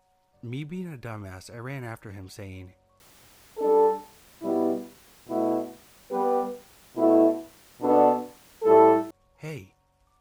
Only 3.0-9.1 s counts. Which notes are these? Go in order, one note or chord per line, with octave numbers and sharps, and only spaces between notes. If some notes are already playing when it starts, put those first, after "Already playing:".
G3 D4 A4
B2 G3 B3 E4
B2 A3 E4
G3 B3 G4 B4
B2 A3 E4
B2 B3 D4 A4
A2 G3 E4 A4